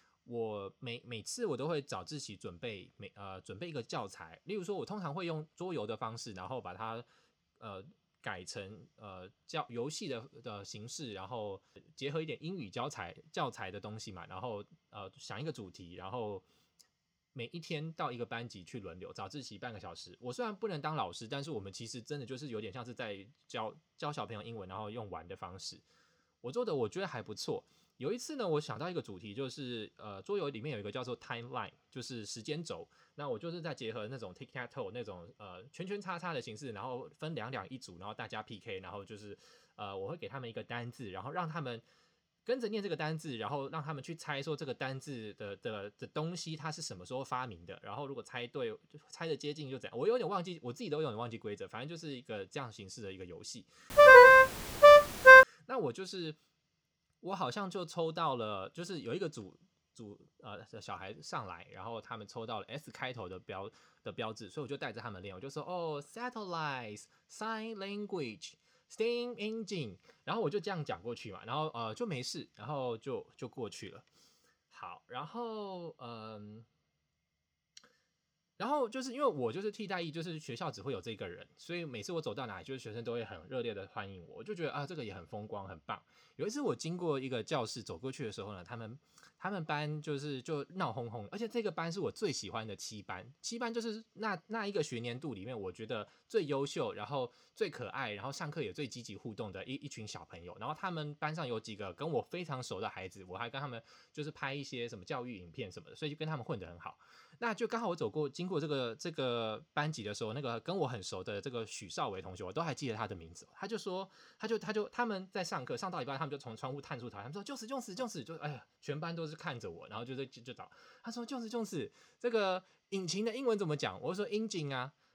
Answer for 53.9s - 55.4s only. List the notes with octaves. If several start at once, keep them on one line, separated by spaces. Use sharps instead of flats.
D5
C5
B4
C5
D5
C5